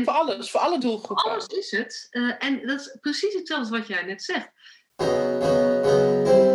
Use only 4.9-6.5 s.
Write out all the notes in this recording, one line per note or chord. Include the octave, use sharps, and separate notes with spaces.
C#3 F#3 B3 D#4
C#3 F#3 B3 D#4
C#3 F#3 B3 D#4
G3 C4 E4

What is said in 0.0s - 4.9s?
voor alles, voor alle doelgroepen. Alles is het. Uh, en dat is precies hetzelfde wat jij net zegt.